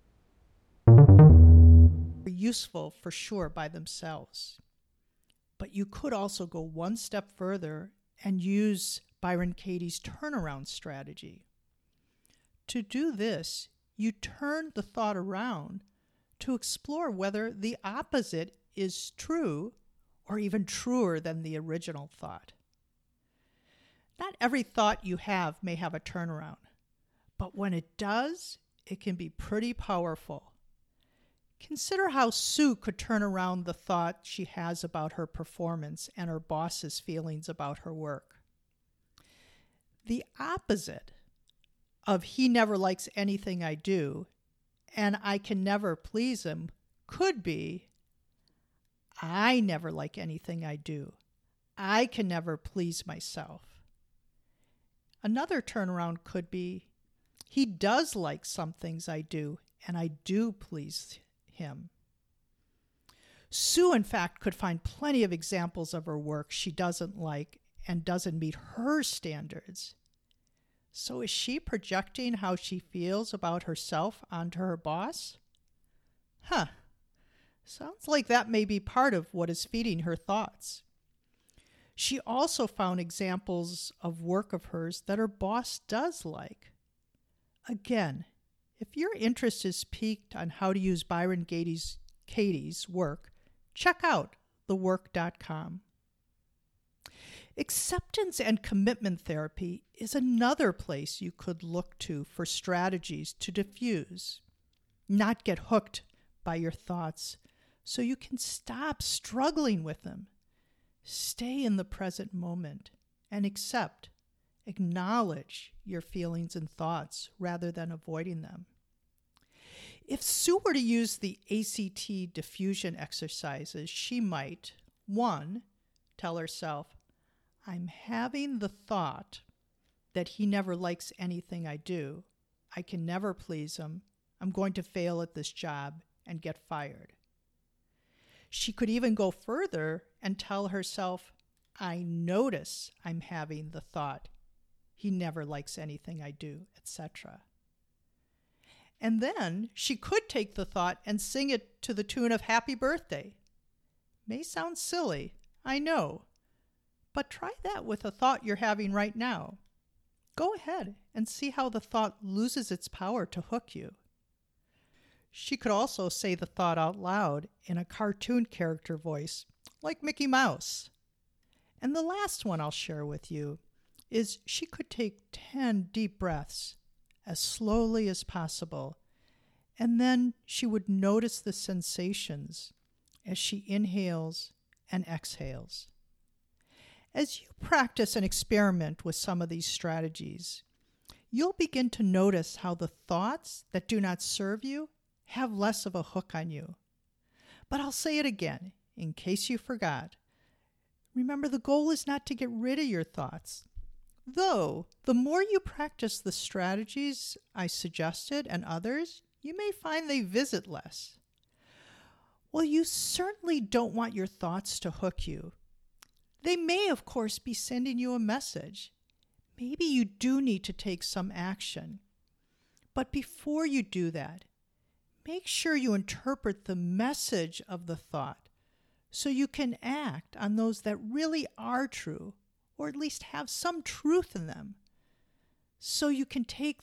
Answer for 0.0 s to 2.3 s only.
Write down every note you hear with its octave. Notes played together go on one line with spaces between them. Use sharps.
A#2
D3
G2
D#3
E2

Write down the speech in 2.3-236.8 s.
useful for sure by themselves, but you could also go one step further and use Byron Katie's turnaround strategy. To do this, you turn the thought around to explore whether the opposite is true or even truer than the original thought. Not every thought you have may have a turnaround, but when it does, it can be pretty powerful. Consider how Sue could turn around the thought she has about her performance and her boss's feelings about her work. The opposite of he never likes anything I do and I can never please him could be I never like anything I do. I can never please myself. Another turnaround could be he does like some things I do, and I do please him. Sue, in fact, could find plenty of examples of her work she doesn't like and doesn't meet her standards. So, is she projecting how she feels about herself onto her boss? Huh. Sounds like that may be part of what is feeding her thoughts. She also found examples of work of hers that her boss does like. Again, if your interest is piqued on how to use Byron Katie's, Katie's work, check out thework.com. Acceptance and commitment therapy is another place you could look to for strategies to defuse, not get hooked by your thoughts, so you can stop struggling with them. Stay in the present moment and accept, acknowledge your feelings and thoughts rather than avoiding them. If Sue were to use the ACT defusion exercises, she might, one, tell herself, I'm having the thought that he never likes anything I do. I can never please him. I'm going to fail at this job and get fired. She could even go further and tell herself, I notice I'm having the thought he never likes anything I do, etc. And then she could take the thought and sing it to the tune of Happy Birthday. May sound silly, I know, but try that with a thought you're having right now. Go ahead and see how the thought loses its power to hook you. She could also say the thought out loud in a cartoon character voice, like Mickey Mouse. And the last one I'll share with you is she could take 10 deep breaths as slowly as possible. And then she would notice the sensations as she inhales and exhales. As you practice and experiment with some of these strategies, you'll begin to notice how the thoughts that do not serve you have less of a hook on you. But I'll say it again, in case you forgot. Remember, the goal is not to get rid of your thoughts, Though, the more you practice the strategies I suggested and others, you may find they visit less. Well, you certainly don't want your thoughts to hook you. They may, of course, be sending you a message. Maybe you do need to take some action. But before you do that, make sure you interpret the message of the thought so you can act on those that really are true or at least have some truth in them, so you can take